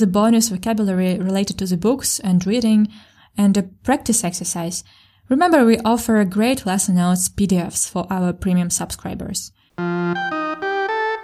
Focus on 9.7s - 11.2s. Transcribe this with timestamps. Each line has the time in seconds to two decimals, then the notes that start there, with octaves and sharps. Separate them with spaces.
9.78 F3
10.15 G5
10.31 D#4
10.62 G4
10.89 A4